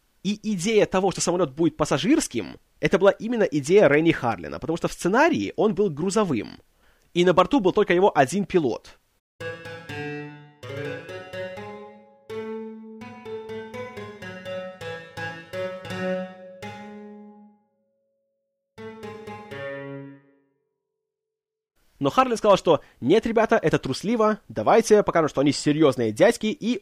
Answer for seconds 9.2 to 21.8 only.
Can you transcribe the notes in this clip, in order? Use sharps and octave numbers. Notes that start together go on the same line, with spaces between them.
E3
E3
D3
B2
C#3
D3
E3
F#3
F#3
G#3
A3
B3
A3
A3
B3
G#3
F#3
F#3
E3
E3
F#3
E3
F#3
G#3
A3
G#3
G#3
C#3